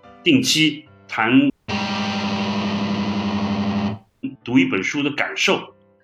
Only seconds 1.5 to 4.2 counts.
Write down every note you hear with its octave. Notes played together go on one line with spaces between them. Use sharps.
G#2 G3